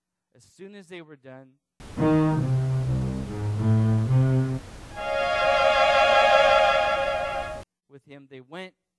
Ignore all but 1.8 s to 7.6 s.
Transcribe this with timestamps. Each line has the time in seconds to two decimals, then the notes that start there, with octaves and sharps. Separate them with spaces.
1.98 D#3
2.39 C3
2.86 C2
3.25 G#2
3.56 A2
4.07 C3
4.97 C#5 D#5 F5 G#5